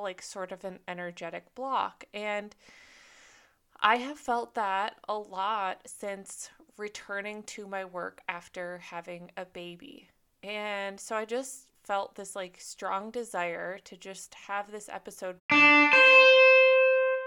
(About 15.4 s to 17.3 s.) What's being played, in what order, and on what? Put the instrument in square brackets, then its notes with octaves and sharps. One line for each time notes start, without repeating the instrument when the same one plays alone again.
[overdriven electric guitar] D4
C5